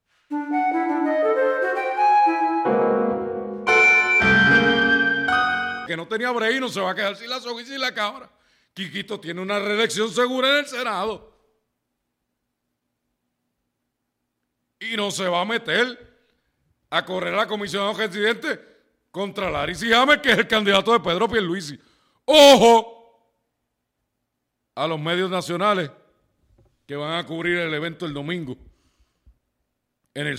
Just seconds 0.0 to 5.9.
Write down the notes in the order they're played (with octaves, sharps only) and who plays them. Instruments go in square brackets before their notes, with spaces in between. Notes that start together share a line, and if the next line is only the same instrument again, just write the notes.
[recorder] D4
F#5
E4
D4
D#5
A4
C5
F#4
G5
G#5
E4
[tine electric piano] G#3 A#3 C4 F#4 B4
[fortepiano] A4 F#5 C6 [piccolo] D7
[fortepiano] C2 A3 [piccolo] G6
[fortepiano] C#3 A#3
F#5 D#6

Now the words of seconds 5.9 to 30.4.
que no tenía break y no se va a quedar sin la soga y sin la cámara. Quiquito tiene una reelección segura en el Senado. Y no se va a meter a correr a la comisión de residente contra Larry James, que es el candidato de Pedro Pierluisi. ¡Ojo! A los medios nacionales que van a cubrir el evento el domingo en el